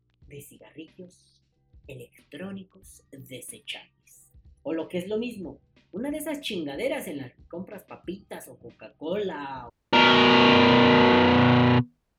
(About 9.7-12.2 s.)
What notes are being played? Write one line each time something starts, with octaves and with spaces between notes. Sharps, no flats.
B2 A#4